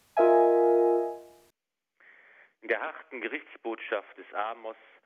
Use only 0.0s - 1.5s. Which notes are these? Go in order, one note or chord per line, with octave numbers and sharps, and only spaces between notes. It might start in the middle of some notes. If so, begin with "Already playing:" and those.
F4 A#4 D#5 E5 G#5